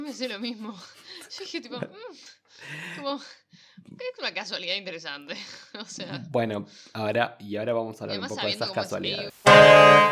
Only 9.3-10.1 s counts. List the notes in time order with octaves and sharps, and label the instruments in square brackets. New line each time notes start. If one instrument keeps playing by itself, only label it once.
[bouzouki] D3 C5 [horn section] G#3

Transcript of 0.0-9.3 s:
me sé lo mismo. Yo dije, tipo, mm, como, es una casualidad interesante. o sea, Bueno, ahora, y ahora vamos a hablar un poco de esas es casualidades.